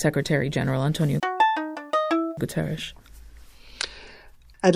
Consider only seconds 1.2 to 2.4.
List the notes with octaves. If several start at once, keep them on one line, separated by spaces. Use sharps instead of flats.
F#4
A5
D#4
D4
D#5
E4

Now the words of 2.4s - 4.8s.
Guterres? I'd